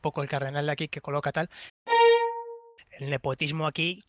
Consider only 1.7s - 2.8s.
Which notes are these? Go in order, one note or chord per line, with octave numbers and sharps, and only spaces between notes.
A#4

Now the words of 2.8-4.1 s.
el nepotismo aquí